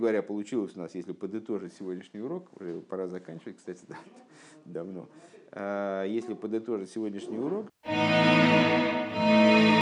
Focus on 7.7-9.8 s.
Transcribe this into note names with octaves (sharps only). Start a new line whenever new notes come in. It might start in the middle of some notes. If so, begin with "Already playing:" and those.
A2 E3 B3 D#4
A2 E3 A3 D#4